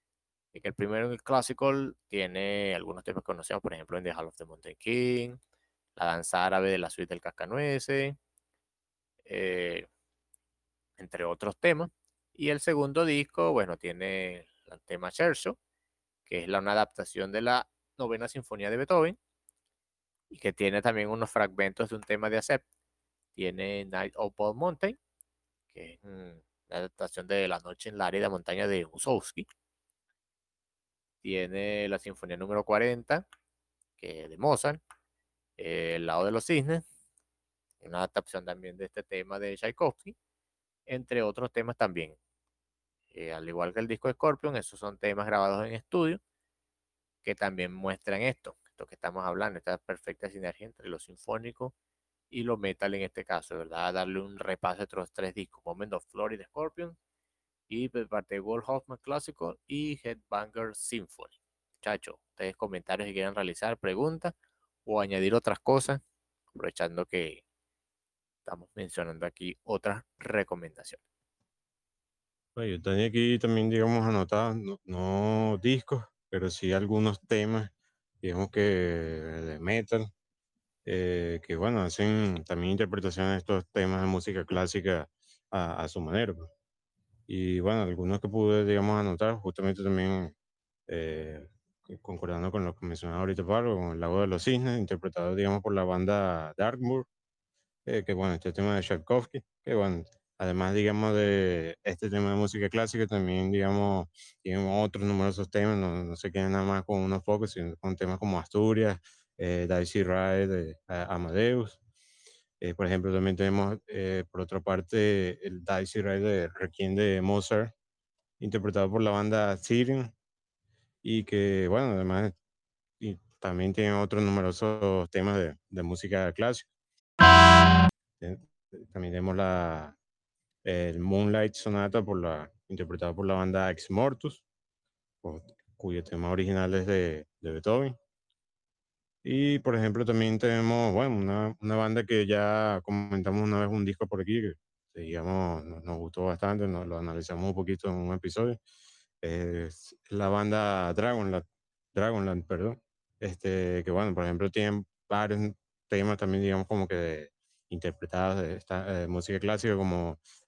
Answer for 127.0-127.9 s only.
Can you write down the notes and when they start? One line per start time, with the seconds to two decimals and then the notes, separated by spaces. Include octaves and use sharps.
127.21 F2 F3 G3 E4 F#5 C6 G6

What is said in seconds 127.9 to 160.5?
También tenemos la, el Moonlight Sonata por la, interpretado por la banda Ex Mortus, cuyo tema original es de, de, Beethoven. Y por ejemplo también tenemos, bueno, una, una, banda que ya comentamos una vez un disco por aquí, que digamos nos, gustó bastante, nos lo analizamos un poquito en un episodio. Es la banda Dragonland, Dragonland, perdón. Este, que bueno, por ejemplo tienen varios temas también, digamos, como que interpretados de esta eh, música clásica, como